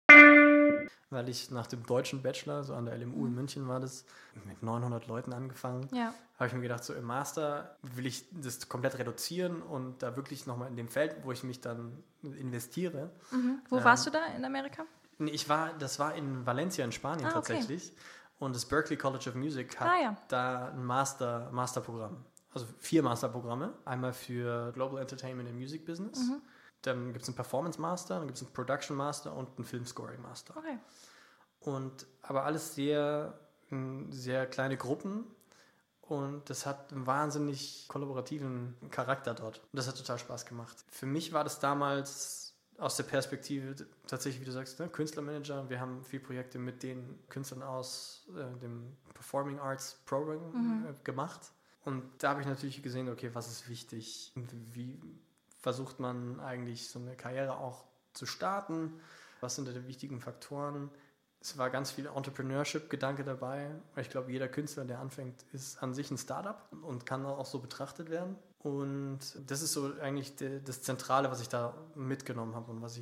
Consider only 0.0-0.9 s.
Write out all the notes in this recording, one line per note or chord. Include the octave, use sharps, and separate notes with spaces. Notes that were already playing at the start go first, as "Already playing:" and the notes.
D4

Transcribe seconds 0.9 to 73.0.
weil ich nach dem deutschen Bachelor, so an der LMU in mhm. München war das, mit 900 Leuten angefangen. Ja. Habe ich mir gedacht, so im Master will ich das komplett reduzieren und da wirklich nochmal in dem Feld, wo ich mich dann investiere. Mhm. Wo ähm, warst du da in Amerika? Ich war, das war in Valencia in Spanien ah, tatsächlich. Okay. Und das Berklee College of Music hat ah, ja. da ein Master, Masterprogramm. Also vier Masterprogramme. Einmal für Global Entertainment and Music Business. Mhm dann gibt es einen Performance Master, dann gibt es einen Production Master und einen Film Scoring Master. Okay. Und aber alles sehr, sehr kleine Gruppen und das hat einen wahnsinnig kollaborativen Charakter dort. Und das hat total Spaß gemacht. Für mich war das damals aus der Perspektive tatsächlich, wie du sagst, ne, Künstlermanager. Wir haben viele Projekte mit den Künstlern aus äh, dem Performing Arts Program mhm. äh, gemacht. Und da habe ich natürlich gesehen, okay, was ist wichtig? Wie, versucht man eigentlich so eine Karriere auch zu starten? Was sind da die wichtigen Faktoren? Es war ganz viel Entrepreneurship-Gedanke dabei. Ich glaube, jeder Künstler, der anfängt, ist an sich ein Startup und kann auch so betrachtet werden. Und das ist so eigentlich das Zentrale, was ich da mitgenommen habe und was ich